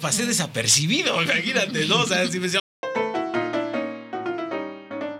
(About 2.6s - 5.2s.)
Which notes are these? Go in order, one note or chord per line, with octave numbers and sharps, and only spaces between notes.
C5
A3 A4 B4
E4 F#4
A#2 D#4 F4
D4 E4
A#3 C#4 D#4
A2 F#4
F4
E4
G3 C#4 D#4
G#2 C#4
D4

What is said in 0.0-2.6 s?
pasé desapercibido, imagínate, ¿no? O sea, si me decía,